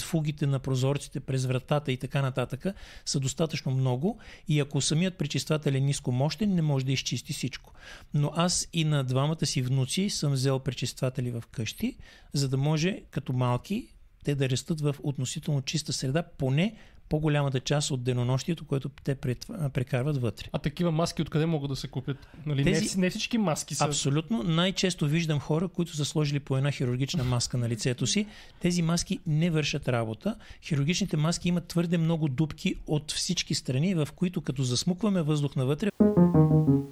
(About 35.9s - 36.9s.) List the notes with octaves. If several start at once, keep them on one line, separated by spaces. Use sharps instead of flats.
G#3
F3
D#3
D#3
C#3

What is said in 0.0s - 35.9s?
фугите на прозорците, през вратата и така нататък, са достатъчно много и ако самият пречиствател е ниско мощен, не може да изчисти всичко. Но аз и на двамата си внуци съм взел пречистватели в къщи, за да може като малки те да растат в относително чиста среда, поне по-голямата част от денонощието, което те прекарват вътре. А такива маски откъде могат да се купят? Нали, Тези... не, не всички маски са. Абсолютно. Най-често виждам хора, които са сложили по една хирургична маска на лицето си. Тези маски не вършат работа. Хирургичните маски имат твърде много дупки от всички страни, в които като засмукваме въздух навътре,